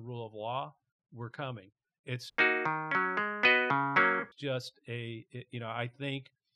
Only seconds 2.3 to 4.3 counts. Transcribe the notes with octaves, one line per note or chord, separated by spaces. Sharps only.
A#3 D#4 F#4
D#3
F#3 C#4
G#3
B3 F#4 B4 D#5
C#3
F#3 A#3 C#4